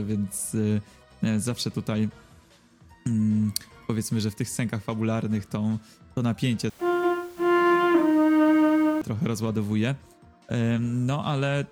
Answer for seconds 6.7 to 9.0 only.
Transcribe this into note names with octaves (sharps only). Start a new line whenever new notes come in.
F4
F4
D#4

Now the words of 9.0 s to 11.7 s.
trochę rozładowuje. No, ale